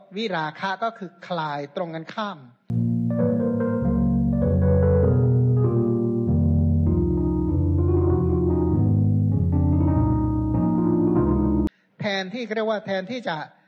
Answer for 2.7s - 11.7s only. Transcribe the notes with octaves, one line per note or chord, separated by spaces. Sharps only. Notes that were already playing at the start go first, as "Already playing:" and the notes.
Already playing: A#2 F3 A#3
D5
A2 E3 G3 A#3 B4 C#5
A#4 C5
A#4 C5
C#2 C#3 F#3 A#3
D5
F2 C#3 F#3 B4 C#5
B4 C#5
A4 B4
B2 G3 B3 G#4 A#4
G#4
A#2 G3 A#3 F4 G4
F2 C3 D#3 G3 A#3
C#2 C3 F3 D#4 F4
C#4 D#4
F2 C#3 E3 D4 E4
F4
F#4
D#4 F4
E2 C3 F3 E4 F#4
F#4
D#4 F4
C#4 D#4
G#2 D#3 G#3 B3
F2 C#3 F3 C#4
C4 D4
D#4
E4
C#4 D#4
C2 A#2 G3
A2 F3 A#3 C#4 D#4
F4
D4 E4
F#4
C#2 C3 E3 G#3 D#4 F4
D#4
D4 E4